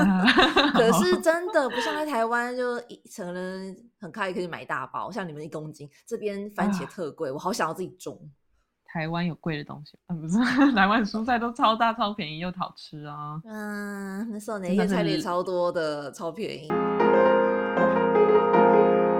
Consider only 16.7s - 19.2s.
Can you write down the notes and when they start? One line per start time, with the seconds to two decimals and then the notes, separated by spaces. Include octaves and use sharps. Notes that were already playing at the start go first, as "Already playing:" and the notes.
Already playing: F2 F3 G#3 F4 G#4
17.00 F2 F3 G#3 A#4
17.13 C5
17.25 A#4
17.77 F2 F3 G#3 C5
17.96 A#4
18.15 G#4
18.29 G#4
18.35 A#4
18.53 F2 F3 G#3 A#4
18.73 G#4